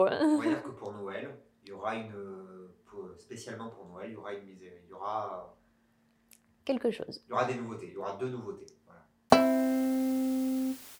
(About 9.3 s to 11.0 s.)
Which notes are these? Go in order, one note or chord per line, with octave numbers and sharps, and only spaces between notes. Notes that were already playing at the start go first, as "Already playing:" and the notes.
C4 E4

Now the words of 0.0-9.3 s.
hein. On va dire que pour Noël, il y aura une. spécialement pour Noël, il y aura une mise. Il y aura, Quelque chose. il y aura des nouveautés. Il y aura deux nouveautés.